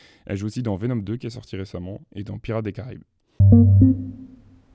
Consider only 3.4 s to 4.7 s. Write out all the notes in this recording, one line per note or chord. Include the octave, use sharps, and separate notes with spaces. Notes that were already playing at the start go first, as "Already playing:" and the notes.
Already playing: G2
A#3
C4